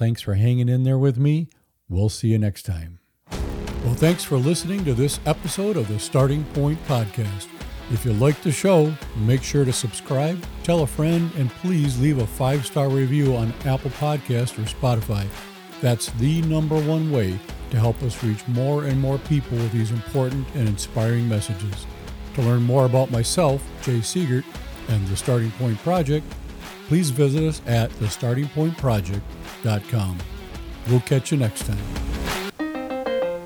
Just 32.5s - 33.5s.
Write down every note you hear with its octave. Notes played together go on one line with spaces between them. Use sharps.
D#4
C4
C4
A#3 C5
F3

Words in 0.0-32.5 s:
Thanks for hanging in there with me. We'll see you next time. Well, thanks for listening to this episode of the Starting Point Podcast. If you like the show, make sure to subscribe, tell a friend, and please leave a five star review on Apple Podcast or Spotify. That's the number one way to help us reach more and more people with these important and inspiring messages. To learn more about myself, Jay Seegert, and the Starting Point Project, please visit us at thestartingpointproject.com. We'll catch you next time.